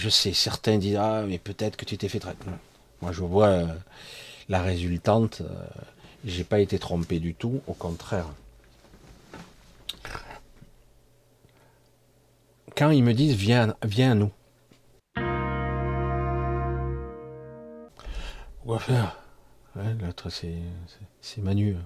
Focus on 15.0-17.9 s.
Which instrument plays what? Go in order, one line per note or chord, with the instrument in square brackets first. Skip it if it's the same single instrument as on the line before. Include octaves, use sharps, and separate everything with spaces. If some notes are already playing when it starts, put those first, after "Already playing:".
[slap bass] C2 B3 [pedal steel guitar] A#3 D#4 [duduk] F4